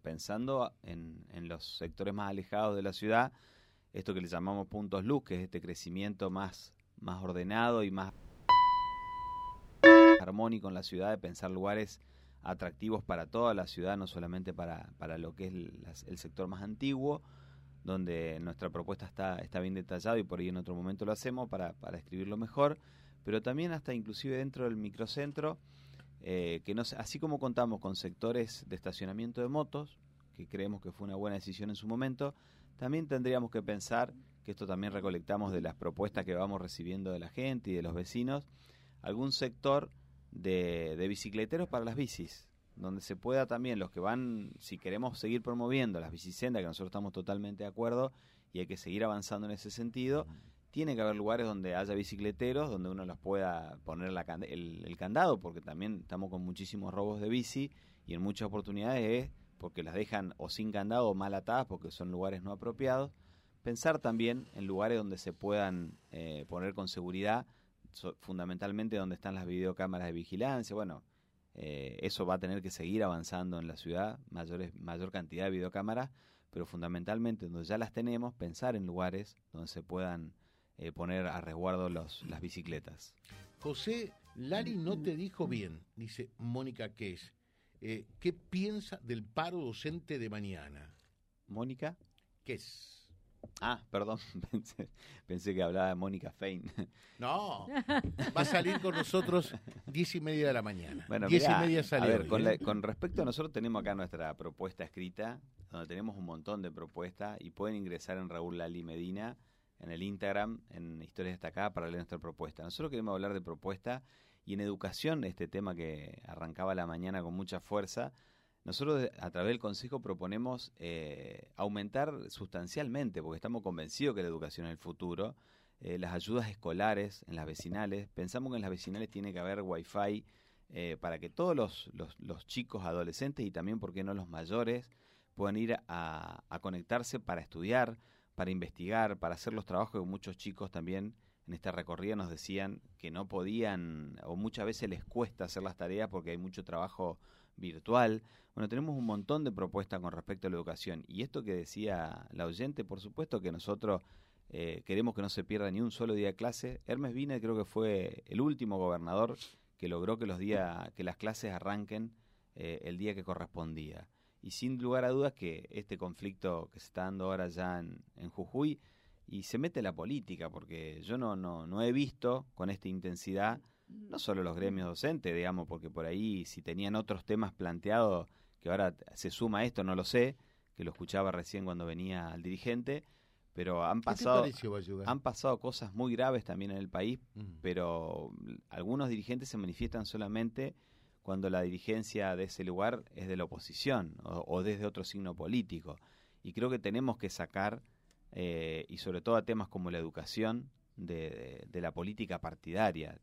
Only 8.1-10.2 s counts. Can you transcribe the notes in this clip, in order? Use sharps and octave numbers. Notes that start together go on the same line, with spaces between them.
B5
E4 C#5 A6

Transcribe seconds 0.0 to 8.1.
Pensando en, en, los sectores más alejados de la ciudad, esto que le llamamos puntos luz, que es este crecimiento más, más ordenado y más